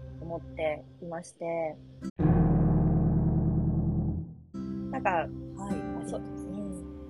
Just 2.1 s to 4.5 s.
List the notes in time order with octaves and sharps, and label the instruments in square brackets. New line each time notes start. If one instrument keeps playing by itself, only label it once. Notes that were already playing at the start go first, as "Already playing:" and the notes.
[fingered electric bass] E1 A#1 D#3 F3